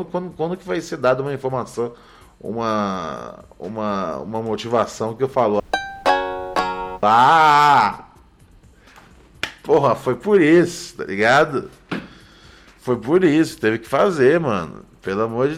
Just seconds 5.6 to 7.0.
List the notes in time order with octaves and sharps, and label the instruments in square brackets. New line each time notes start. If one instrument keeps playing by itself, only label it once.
[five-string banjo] G5
C#4 F#4 A#4 E5 G#5
F#3 C#4 A#4